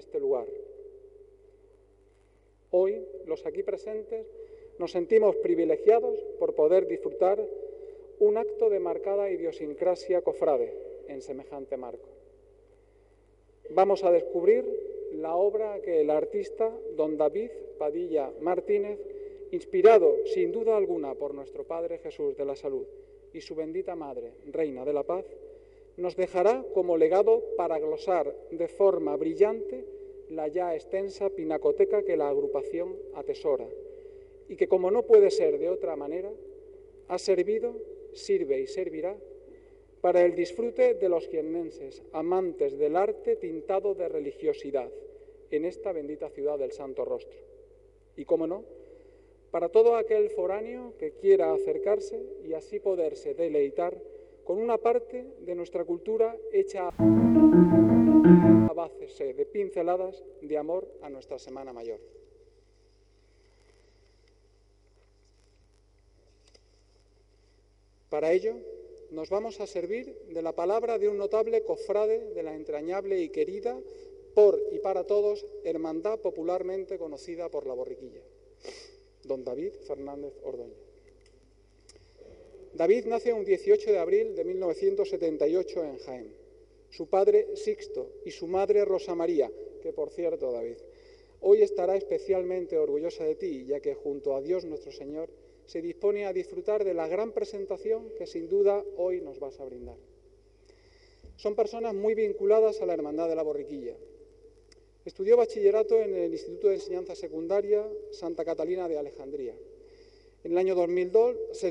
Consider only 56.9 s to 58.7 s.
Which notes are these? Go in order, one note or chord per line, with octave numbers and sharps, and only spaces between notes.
A2
A#3
D#4
F3
A2
A#3
D#4
F3
A2